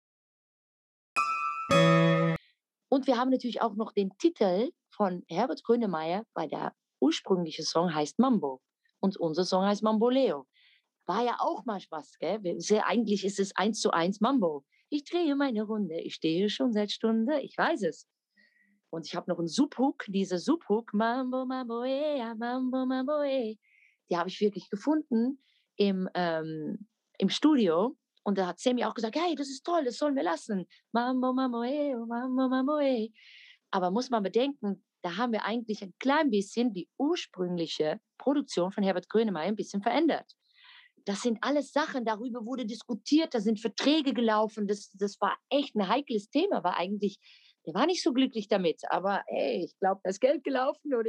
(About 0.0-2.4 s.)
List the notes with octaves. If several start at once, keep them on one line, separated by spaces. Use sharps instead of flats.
D6 E6 D#7
E3 C#5 D#6 D#7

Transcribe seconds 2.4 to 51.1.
Und wir haben natürlich auch noch den Titel von Herbert Grönemeyer, weil der ursprüngliche Song heißt Mambo und unser Song heißt Mamboleo. War ja auch mal was, gell? Sehr, eigentlich ist es eins zu eins Mambo. Ich drehe meine Runde, ich stehe schon seit Stunde, ich weiß es. Und ich habe noch einen Subhook, diese Subhook, Mambo, Mambo, eh, Mambo, Mambo, eh. Die habe ich wirklich gefunden im, ähm, im Studio. Und da hat Sammy auch gesagt, hey, das ist toll, das sollen wir lassen. Mambo, Mambo, eh, Mambo, Mambo, eh. Aber muss man bedenken, da haben wir eigentlich ein klein bisschen die ursprüngliche Produktion von Herbert Grönemeyer ein bisschen verändert. Das sind alles Sachen, darüber wurde diskutiert, da sind Verträge gelaufen. Das, das war echt ein heikles Thema, war eigentlich der war nicht so glücklich damit, aber ey, ich glaube, da ist Geld gelaufen oder